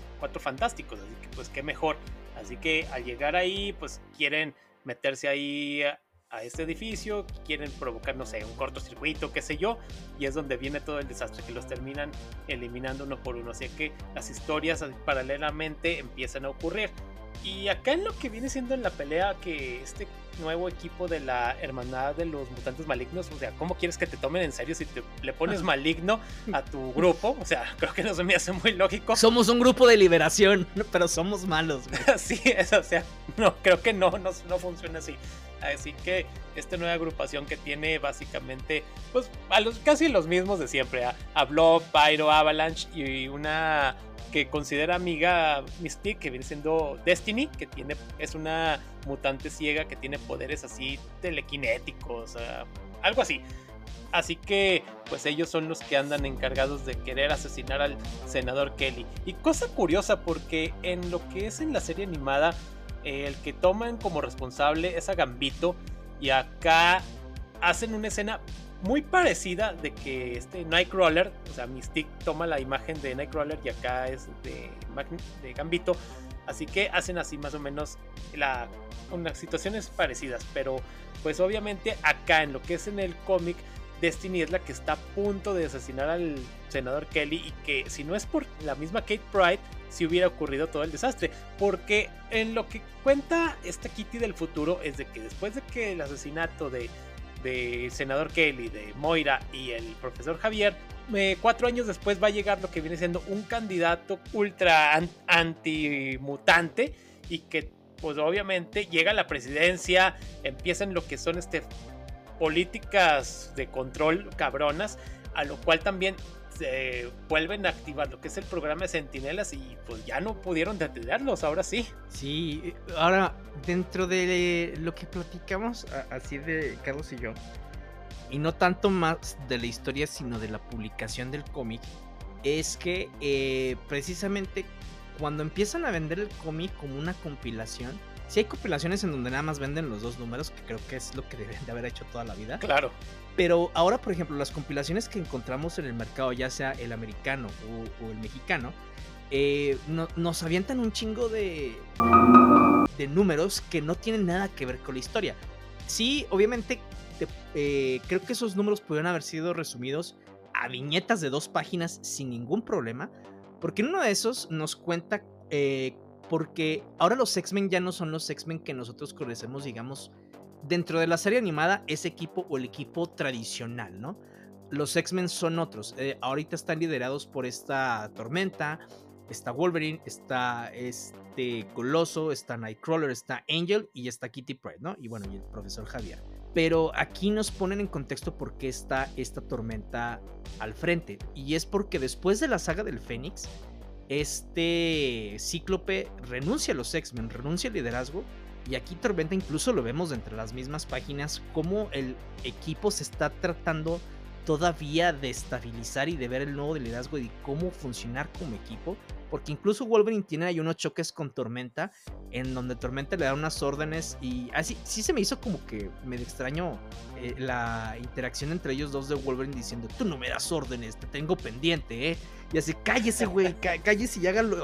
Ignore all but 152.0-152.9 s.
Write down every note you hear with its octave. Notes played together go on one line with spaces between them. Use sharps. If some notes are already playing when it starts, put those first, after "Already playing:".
Already playing: F2 A#3 D6
D#6
B2
D#6
D4
D6